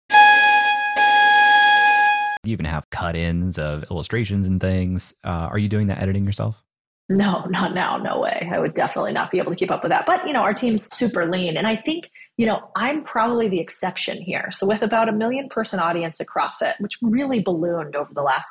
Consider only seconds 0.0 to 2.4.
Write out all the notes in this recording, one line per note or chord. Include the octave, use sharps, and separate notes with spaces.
G#5
G#5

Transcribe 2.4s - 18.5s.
You even have cut ins of illustrations and things. Uh, are you doing that editing yourself? No, not now. No way. I would definitely not be able to keep up with that. But, you know, our team's super lean. And I think, you know, I'm probably the exception here. So, with about a million person audience across it, which really ballooned over the last,